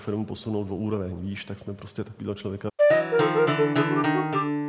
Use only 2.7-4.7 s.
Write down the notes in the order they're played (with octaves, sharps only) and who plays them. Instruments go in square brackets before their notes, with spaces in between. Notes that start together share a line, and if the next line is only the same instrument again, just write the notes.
[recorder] D5
[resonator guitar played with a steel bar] E3 F#3 [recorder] D#5
[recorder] A#4
[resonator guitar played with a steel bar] D#3 F3 [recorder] A4
[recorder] A4
A#4
[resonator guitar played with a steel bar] D3 E3
[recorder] A4
[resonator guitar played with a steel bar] D3 E3 [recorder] G#4
[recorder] F#4
G4
[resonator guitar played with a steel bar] D#3
[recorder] F#4
[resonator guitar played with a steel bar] D3 [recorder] G4